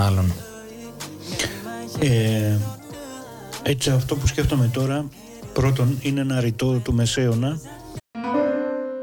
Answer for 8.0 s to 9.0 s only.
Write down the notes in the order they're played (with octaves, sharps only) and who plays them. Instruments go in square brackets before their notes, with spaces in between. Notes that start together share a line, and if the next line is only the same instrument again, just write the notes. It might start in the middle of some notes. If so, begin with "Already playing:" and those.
[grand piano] A#3
B3
[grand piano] C4 [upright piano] D4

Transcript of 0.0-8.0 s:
άλλον. Ε, έτσι αυτό που σκέφτομαι τώρα πρώτον είναι ένα ρητό του Μεσαίωνα.